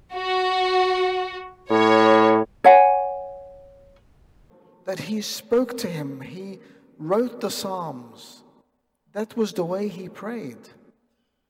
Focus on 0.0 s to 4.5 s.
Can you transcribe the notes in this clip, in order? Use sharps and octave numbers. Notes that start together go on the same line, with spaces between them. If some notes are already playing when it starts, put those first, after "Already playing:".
F#4
A2 C#5
C#5 F#5 G#5